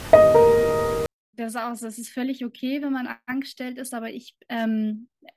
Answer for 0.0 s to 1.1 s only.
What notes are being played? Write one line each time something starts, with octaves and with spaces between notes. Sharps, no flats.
D#5
A#4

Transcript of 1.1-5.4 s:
das, auch, das ist völlig okay, wenn man angestellt ist, aber ich, ähm,